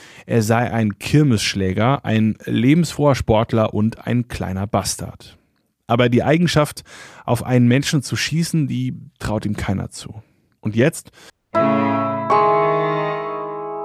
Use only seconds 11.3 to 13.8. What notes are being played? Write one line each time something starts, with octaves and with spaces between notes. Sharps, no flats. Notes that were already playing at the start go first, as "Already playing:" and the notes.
A2 C#3 E4
D#3 G#3 C#6